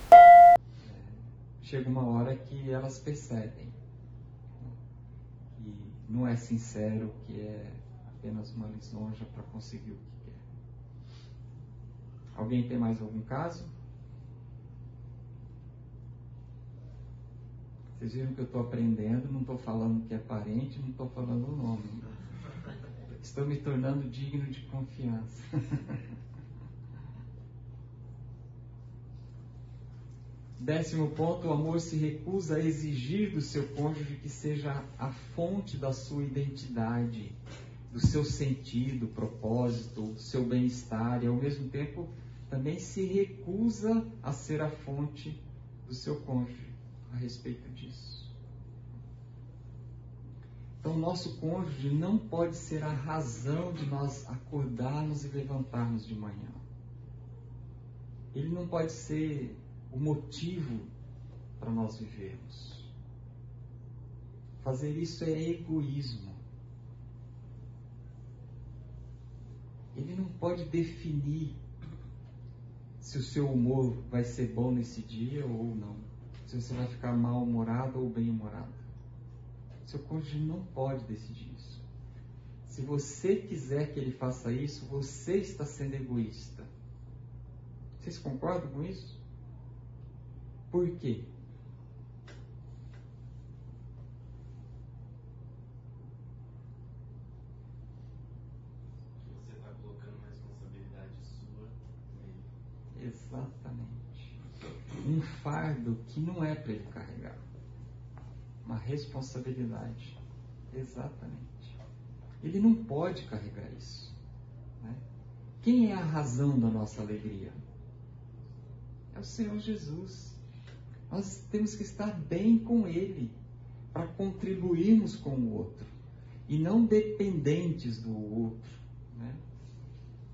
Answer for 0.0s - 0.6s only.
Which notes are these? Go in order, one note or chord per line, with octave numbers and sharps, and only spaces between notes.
F5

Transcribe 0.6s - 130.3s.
chega uma hora que elas percebem que não é sincero, que é apenas uma lisonja para conseguir o que quer. Alguém tem mais algum caso? Vocês viram que eu estou aprendendo, não estou falando que é parente, não estou falando o nome. Estou me tornando digno de confiança. Décimo ponto, o amor se recusa a exigir do seu cônjuge que seja a fonte da sua identidade, do seu sentido, propósito, seu bem-estar, e ao mesmo tempo também se recusa a ser a fonte do seu cônjuge a respeito disso. Então, nosso cônjuge não pode ser a razão de nós acordarmos e levantarmos de manhã. Ele não pode ser o motivo para nós vivermos. Fazer isso é egoísmo. Ele não pode definir se o seu humor vai ser bom nesse dia ou não. Se você vai ficar mal-humorado ou bem-humorado. Seu cônjuge não pode decidir isso. Se você quiser que ele faça isso, você está sendo egoísta. Vocês concordam com isso? Por quê? Você está colocando uma responsabilidade sua nele. Exatamente. Um fardo que não é para ele carregar. Uma responsabilidade. Exatamente. Ele não pode carregar isso. Né? Quem é a razão da nossa alegria? É o Senhor Jesus. Nós temos que estar bem com Ele para contribuirmos com o outro. e não dependentes do outro. Né?